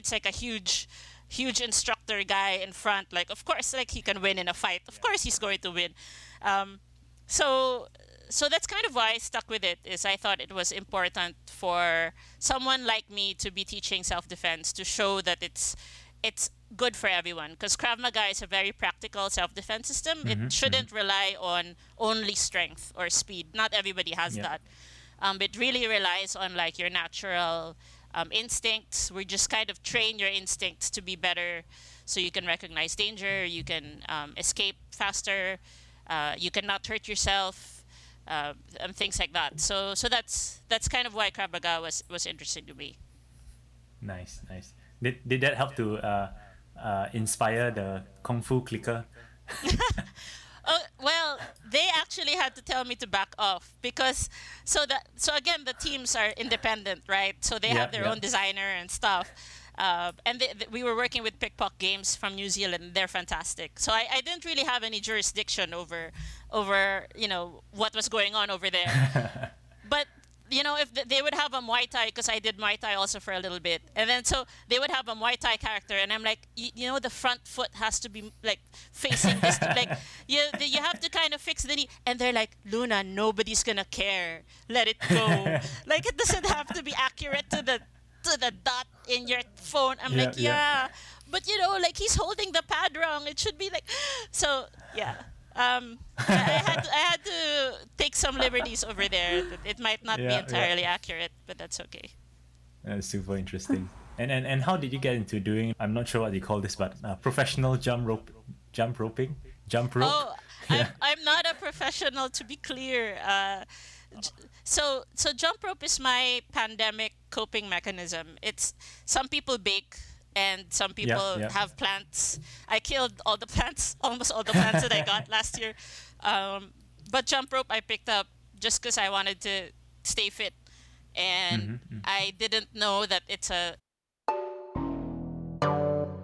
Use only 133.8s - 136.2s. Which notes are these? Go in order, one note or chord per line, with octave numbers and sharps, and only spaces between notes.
F#4 G4 D5 A5
E1 E2 E3 C#4 E4
F#2 D3 F#3 G3 B4 C#5 D5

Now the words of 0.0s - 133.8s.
it's like a huge huge instructor guy in front like of course like he can win in a fight of course he's going to win um, so so that's kind of why I stuck with it. Is I thought it was important for someone like me to be teaching self-defense to show that it's it's good for everyone because Krav Maga is a very practical self-defense system. Mm-hmm, it shouldn't mm-hmm. rely on only strength or speed. Not everybody has yeah. that. Um, it really relies on like your natural um, instincts. We just kind of train your instincts to be better, so you can recognize danger, you can um, escape faster, uh, you cannot hurt yourself uh, and things like that. So so that's that's kind of why Krav Maga was was interesting to me. Nice, nice. Did did that help to uh, uh, inspire the kung fu clicker? oh well, they actually had to tell me to back off because so that so again the teams are independent, right? So they yeah, have their yeah. own designer and stuff. Uh, and they, they, we were working with PikPok Games from New Zealand. They're fantastic. So I, I didn't really have any jurisdiction over over you know what was going on over there. but you know, if they would have a Muay Thai, because I did Muay Thai also for a little bit, and then so they would have a Muay Thai character, and I'm like, you, you know, the front foot has to be like facing this, like you you have to kind of fix the knee, and they're like, Luna, nobody's gonna care, let it go, like it doesn't have to be accurate to the to the dot in your phone. I'm yeah, like, yeah. yeah, but you know, like he's holding the pad wrong. It should be like, so yeah. Um, I, had to, I had to take some liberties over there. It might not yeah, be entirely accurate, but that's okay. That's super interesting. and, and and how did you get into doing? I'm not sure what you call this, but uh, professional jump rope, jump roping, jump rope. Oh, I'm, I'm not a professional. To be clear, uh, so so jump rope is my pandemic coping mechanism. It's some people bake and some people yeah. have plants. I killed all the plants, almost all the plants that I got last year. Um, but jump rope I picked up just because I wanted to stay fit, and Mhm, mhm. I didn't know that it's a